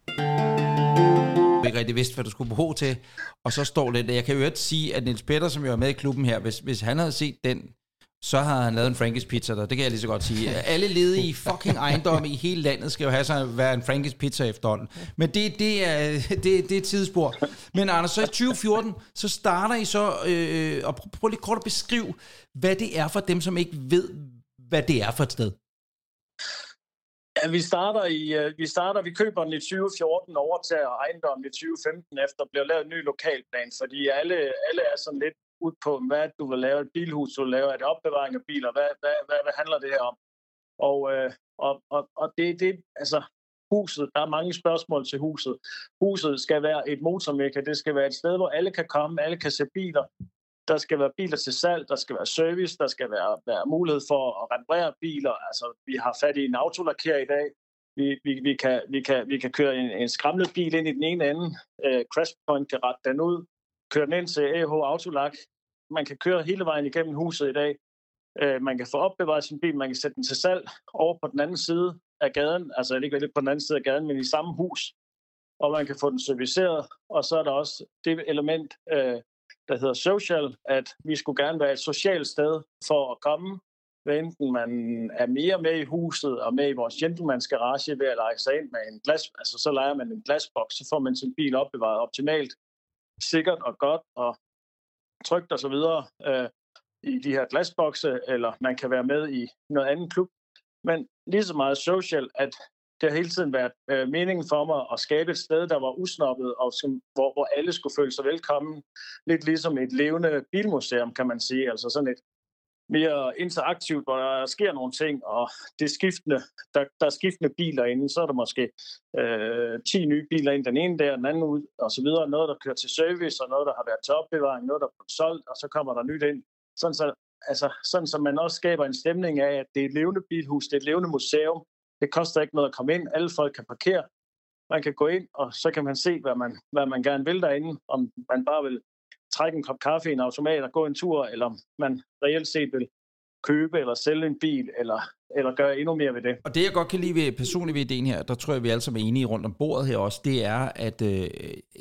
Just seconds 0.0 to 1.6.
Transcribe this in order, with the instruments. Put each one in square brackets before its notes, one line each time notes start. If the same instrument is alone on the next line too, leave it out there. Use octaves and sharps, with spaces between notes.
[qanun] F5
D3 G5
A3
D3 A5
D3
F3 G5
C4
F3